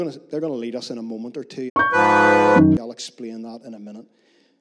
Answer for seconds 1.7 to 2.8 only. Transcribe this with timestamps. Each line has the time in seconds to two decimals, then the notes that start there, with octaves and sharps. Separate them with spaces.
1.76 C#6 G6
1.93 G#2 F3 B4
2.56 F#2 D#3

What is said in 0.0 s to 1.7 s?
Gonna, they're going to lead us in a moment or two.